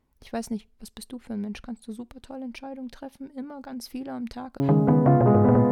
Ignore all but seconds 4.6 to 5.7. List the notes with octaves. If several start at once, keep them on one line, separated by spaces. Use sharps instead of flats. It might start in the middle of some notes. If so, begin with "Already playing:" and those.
Already playing: C#3
D#3 G#3
D#3 B3
C#3 F4
B2
G#3
G#2
A#2 B3
A#2